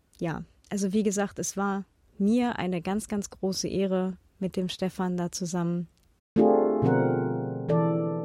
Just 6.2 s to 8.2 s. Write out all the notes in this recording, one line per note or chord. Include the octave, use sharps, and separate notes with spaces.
A3 C4 D4 F4 G4 G#4
B2 D3 F3 C4 A#4 F#5
E3 A4 D5